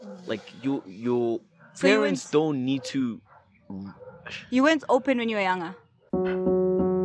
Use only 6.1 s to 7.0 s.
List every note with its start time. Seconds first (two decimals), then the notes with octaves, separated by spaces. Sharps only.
6.13 F#3
6.46 F#3
6.79 F#3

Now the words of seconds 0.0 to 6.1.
like you your So you parents went- don't need to. You weren't open when you were younger.